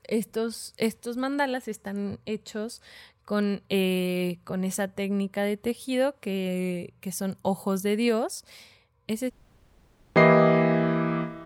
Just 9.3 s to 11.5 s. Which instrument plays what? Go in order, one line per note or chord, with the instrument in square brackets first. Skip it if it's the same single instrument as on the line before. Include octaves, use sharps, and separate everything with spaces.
[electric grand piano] E3 A#3 E4 G4 D#5 C7